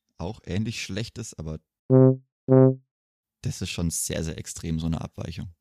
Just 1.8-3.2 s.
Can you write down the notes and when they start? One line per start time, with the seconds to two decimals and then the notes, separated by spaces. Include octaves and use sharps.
1.91 C3
2.49 C3